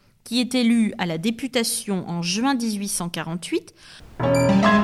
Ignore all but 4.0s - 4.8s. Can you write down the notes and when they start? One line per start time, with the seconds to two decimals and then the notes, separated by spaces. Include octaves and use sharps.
4.20 E1 C#4
4.34 D7
4.49 G3
4.63 G#3 E5 C6 G#6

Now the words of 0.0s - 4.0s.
qui est élu à la députation en juin 1848,